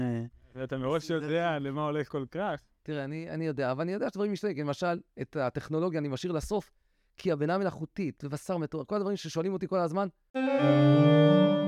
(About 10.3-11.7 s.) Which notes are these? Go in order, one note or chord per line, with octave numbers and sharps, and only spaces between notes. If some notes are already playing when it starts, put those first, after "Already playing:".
C4
C#4
C#3 D4
D#3
F#3
G3